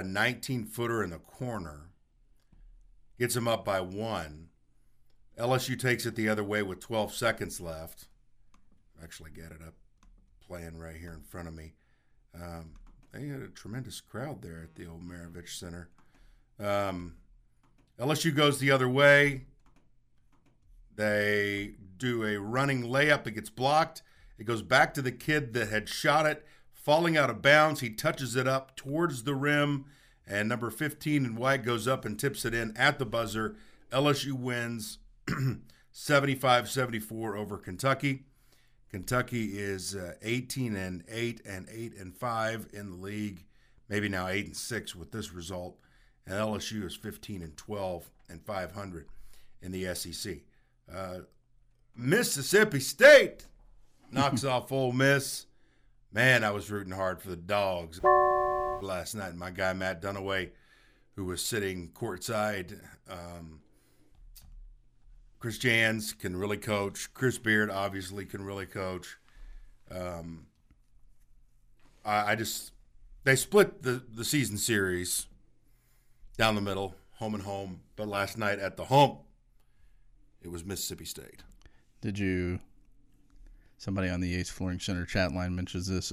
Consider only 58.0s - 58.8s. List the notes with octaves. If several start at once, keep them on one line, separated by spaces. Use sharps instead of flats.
F#4 D5 F#5 C6 C#6 A6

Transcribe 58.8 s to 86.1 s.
last night. My guy Matt Dunaway, who was sitting courtside, um, Chris Jans can really coach. Chris Beard obviously can really coach. Um, I, I just they split the the season series down the middle, home and home. But last night at the home, it was Mississippi State. Did you? Somebody on the Yates Flooring Center chat line mentions this